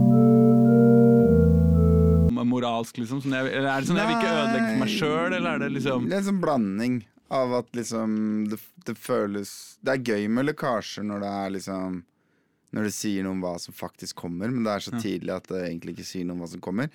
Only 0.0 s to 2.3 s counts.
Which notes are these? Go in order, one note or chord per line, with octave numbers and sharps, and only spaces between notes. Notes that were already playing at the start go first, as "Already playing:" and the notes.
Already playing: C3 G3 A#3
A4
A#4
E2 E3 A3
A4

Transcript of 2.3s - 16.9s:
moralsk, liksom? Sånn jeg, eller er det sånn jeg vil ikke ødelegge for meg sjøl, eller er det liksom Det er en sånn blanding av at liksom det, det føles Det er gøy med lekkasjer når det er liksom Når det sier noe om hva som faktisk kommer, men det er så tidlig at det egentlig ikke sier noe om hva som kommer.